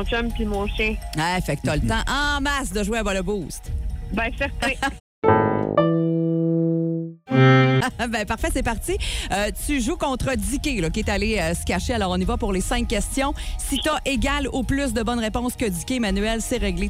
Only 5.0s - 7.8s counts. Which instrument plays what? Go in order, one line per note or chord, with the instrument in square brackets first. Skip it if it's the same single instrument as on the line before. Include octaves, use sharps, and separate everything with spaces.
[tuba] G#1 [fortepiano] A2 A4
[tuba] E3 [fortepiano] D5
[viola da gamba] C3 C4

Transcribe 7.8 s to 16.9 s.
ben, parfait, c'est parti. Euh, tu joues contre Dicky, là, qui est allé euh, se cacher. Alors, on y va pour les cinq questions. Si t'as égal ou plus de bonnes réponses que Dicky, Emmanuel, c'est réglé.